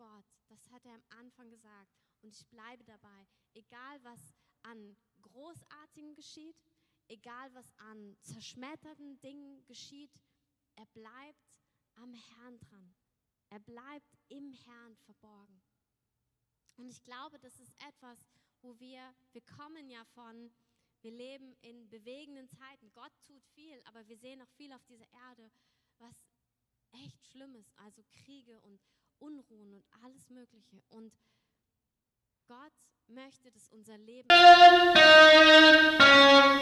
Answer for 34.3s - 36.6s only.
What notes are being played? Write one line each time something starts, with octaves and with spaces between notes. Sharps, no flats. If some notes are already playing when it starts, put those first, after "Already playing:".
Already playing: F4
D#4
C#4